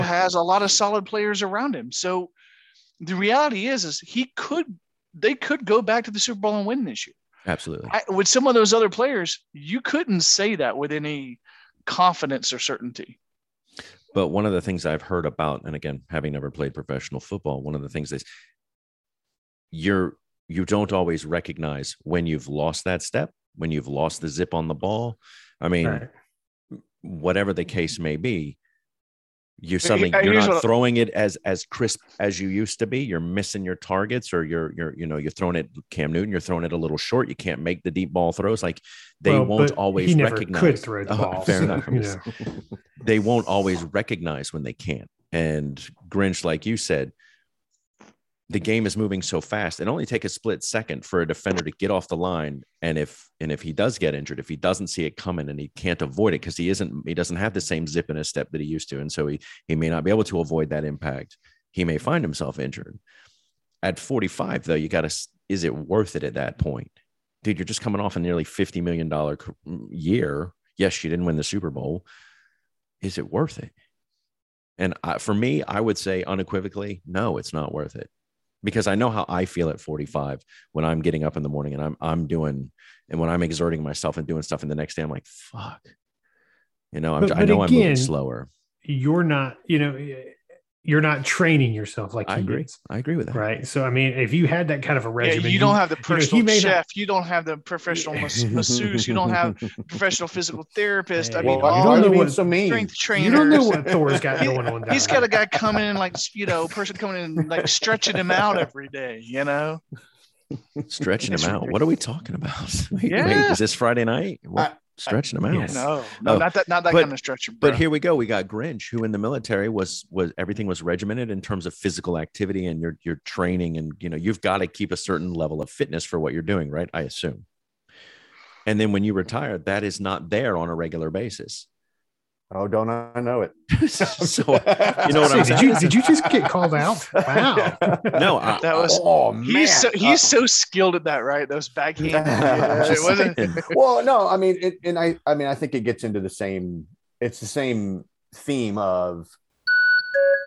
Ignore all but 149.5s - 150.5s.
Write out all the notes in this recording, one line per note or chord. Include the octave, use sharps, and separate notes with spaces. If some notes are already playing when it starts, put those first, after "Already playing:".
F#6
C#5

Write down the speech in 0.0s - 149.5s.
has a lot of solid players around him. So the reality is, is he could, they could go back to the Super Bowl and win this year. Absolutely. I, with some of those other players, you couldn't say that with any confidence or certainty. But one of the things I've heard about, and again, having never played professional football, one of the things is you're you don't always recognize when you've lost that step, when you've lost the zip on the ball. I mean, Right. whatever the case may be, you suddenly Here- you're here's not throwing it as as crisp as you used to be. You're missing your targets, or you're you're you know you're throwing it Cam Newton. You're throwing it a little short. You can't make the deep ball throws. Like they Well, won't but always he never recognize. could throw the Oh, ball. fair so, enough. I'm just- they won't always recognize when they can't. And Grinch, like you said, the game is moving so fast. It only take a split second for a defender to get off the line. And if and if he does get injured, if he doesn't see it coming and he can't avoid it because he isn't, he doesn't have the same zip in his step that he used to, and so he he may not be able to avoid that impact. He may find himself injured. At 45, though, you got to is it worth it at that point? Dude, you're just coming off a nearly $50 million year. Yes, you didn't win the Super Bowl. Is it worth it? And I, for me, I would say unequivocally, no, it's not worth it because I know how I feel at 45 when I'm getting up in the morning and I'm I'm doing and when I'm exerting myself and doing stuff and the next day I'm like, fuck. You know, I'm, But- I know I'm moving slower. You're not, you know, you're not training yourself like I agree. is, I agree with that. right? So I mean, if you had that kind of a regimen, Yeah, you don't have the you know, he personal not- chef. You don't have the professional mas- masseuse. You don't have professional physical therapist. I mean, well, you all don't know what- so mean? strength trainers. you don't know what Thor's got He- going on. Down He's got a guy coming in like you know, person coming in like stretching him out every day. You know, Stretching It's them out. What are we talking about? Wait, wait, Yeah. is this Friday night? What? Stretching them out. yes. no, no, Oh, not that, not that but- kind of stretching. Bro. But here we go. We got Grinch, who in the military was was everything was regimented in terms of physical activity and your your training, and you know you've got to keep a certain level of fitness for what you're doing, right? I assume. And then when you retire, that is not there on a regular basis. Oh, don't I know it? so you know what Say, I'm did saying? you did you just get called out? Wow. No, I, that was Oh man, he's so, Uh, so skilled at that, right? Those backhand. Yeah, it wasn't. saying. well, no, I mean, it, and I, I mean, I think it gets into the same. It's the same theme of